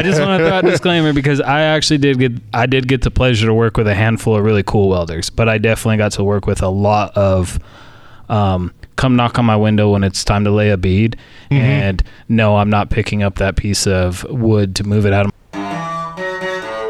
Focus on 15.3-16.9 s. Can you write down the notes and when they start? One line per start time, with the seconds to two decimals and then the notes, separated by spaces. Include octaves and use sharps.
15.53 G2
15.71 E3
16.17 F#3
16.41 F#3
16.62 A2